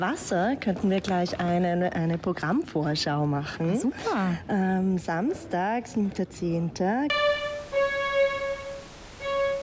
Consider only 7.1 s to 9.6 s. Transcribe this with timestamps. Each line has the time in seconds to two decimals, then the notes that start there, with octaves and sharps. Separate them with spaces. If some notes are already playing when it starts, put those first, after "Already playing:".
Already playing: D5
7.74 C#5
9.21 C#5